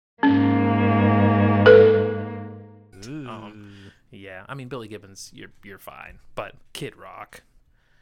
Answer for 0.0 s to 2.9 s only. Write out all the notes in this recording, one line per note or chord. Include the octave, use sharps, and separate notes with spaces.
G#2 A#3 C#4
A4 B4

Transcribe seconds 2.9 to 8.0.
Um, yeah, I mean Billy Gibbons, you're you're fine, but Kid Rock.